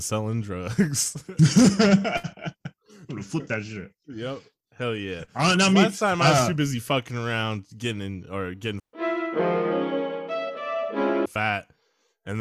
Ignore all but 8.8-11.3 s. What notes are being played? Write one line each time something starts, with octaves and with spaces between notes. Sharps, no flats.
E4 F4 E5
D#3 F3 G#3 F#4 C5
C#4 A#4
E5
D5 E5
G#3 C4 C#4 E4 F4